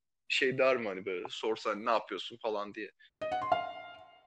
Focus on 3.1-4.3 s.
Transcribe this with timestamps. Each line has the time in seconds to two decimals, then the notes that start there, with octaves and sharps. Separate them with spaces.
3.21 D#5
3.32 F#5
3.42 C6
3.52 F5